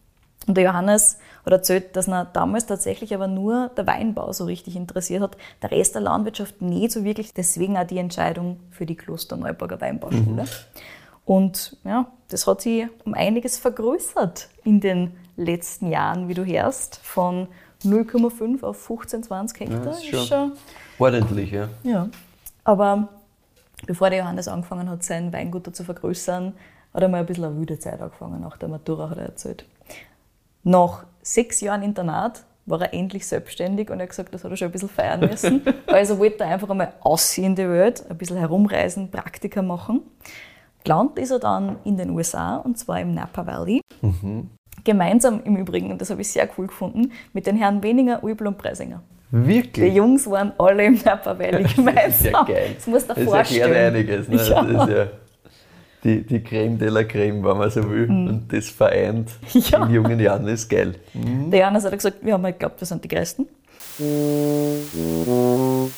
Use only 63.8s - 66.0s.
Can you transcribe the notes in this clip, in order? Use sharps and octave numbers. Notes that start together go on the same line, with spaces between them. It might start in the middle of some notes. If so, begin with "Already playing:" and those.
D3
E2
B2
C3